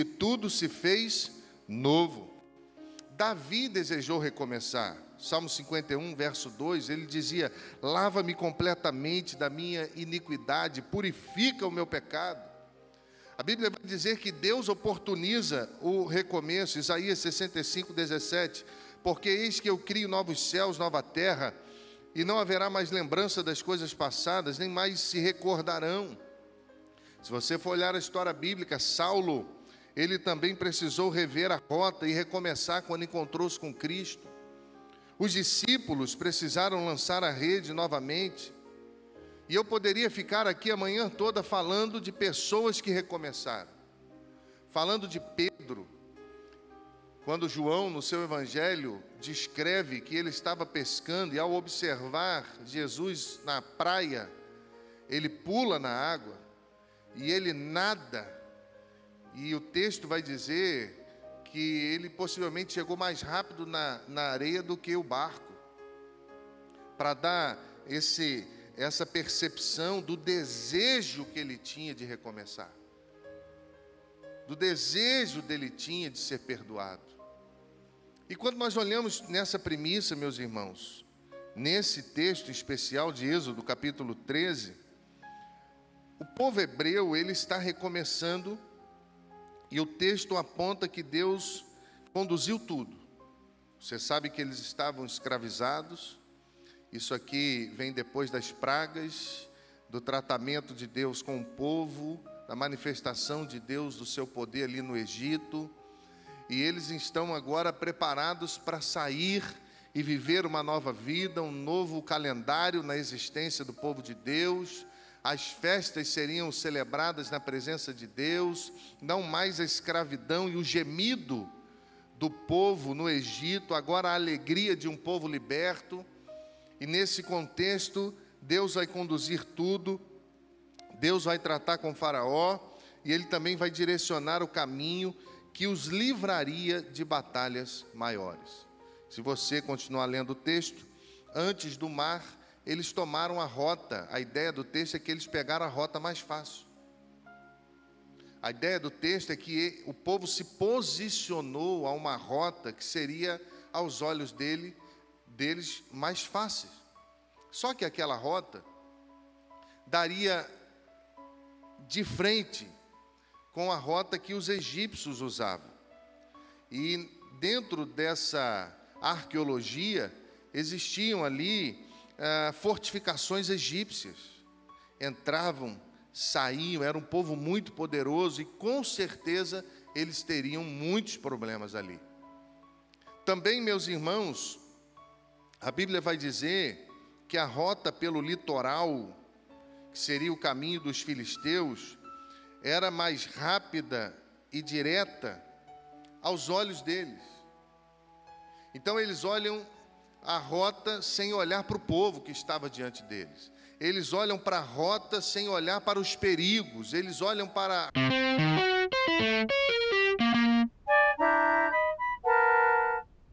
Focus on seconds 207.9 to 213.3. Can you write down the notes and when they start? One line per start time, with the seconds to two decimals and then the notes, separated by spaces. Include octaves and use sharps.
207.96 C3
208.10 C4
208.38 D#3
208.56 F#4
208.93 C5
209.08 E4
209.19 A3
209.50 C#5
209.69 A#4
209.92 G4
210.20 A#3
210.34 A#3
210.87 D5 G#5
211.19 D4 E4 A#5 G6
211.72 D#5 B5
211.98 B5
212.24 A#4 B4 F#5 A5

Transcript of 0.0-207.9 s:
tudo se fez novo. Davi desejou recomeçar. Salmo 51, verso 2, ele dizia: Lava-me completamente da minha iniquidade, purifica o meu pecado. A Bíblia vai dizer que Deus oportuniza o recomeço, Isaías 65, 17, porque eis que eu crio novos céus, nova terra, e não haverá mais lembrança das coisas passadas, nem mais se recordarão. Se você for olhar a história bíblica, Saulo, ele também precisou rever a rota e recomeçar quando encontrou-se com Cristo. Os discípulos precisaram lançar a rede novamente. E eu poderia ficar aqui a manhã toda falando de pessoas que recomeçaram. Falando de Pedro, quando João, no seu evangelho, descreve que ele estava pescando e ao observar Jesus na praia, ele pula na água e ele nada. E o texto vai dizer que ele possivelmente chegou mais rápido na, na areia do que o barco, para dar esse, essa percepção do desejo que ele tinha de recomeçar, do desejo dele tinha de ser perdoado. E quando nós olhamos nessa premissa, meus irmãos, nesse texto especial de Êxodo, capítulo 13, o povo hebreu ele está recomeçando e o texto aponta que Deus conduziu tudo. Você sabe que eles estavam escravizados. Isso aqui vem depois das pragas, do tratamento de Deus com o povo, da manifestação de Deus do seu poder ali no Egito. E eles estão agora preparados para sair e viver uma nova vida, um novo calendário na existência do povo de Deus as festas seriam celebradas na presença de Deus, não mais a escravidão e o gemido do povo no Egito, agora a alegria de um povo liberto. E nesse contexto, Deus vai conduzir tudo, Deus vai tratar com Faraó e ele também vai direcionar o caminho que os livraria de batalhas maiores. Se você continuar lendo o texto, antes do mar eles tomaram a rota. A ideia do texto é que eles pegaram a rota mais fácil. A ideia do texto é que o povo se posicionou a uma rota que seria, aos olhos dele, deles mais fácil. Só que aquela rota daria de frente com a rota que os egípcios usavam. E dentro dessa arqueologia existiam ali ah, fortificações egípcias. Entravam, saíam, era um povo muito poderoso e com certeza eles teriam muitos problemas ali. Também, meus irmãos, a Bíblia vai dizer que a rota pelo litoral, que seria o caminho dos filisteus, era mais rápida e direta aos olhos deles. Então eles olham a rota sem olhar para o povo que estava diante deles. Eles olham para a rota sem olhar para os perigos, eles olham para a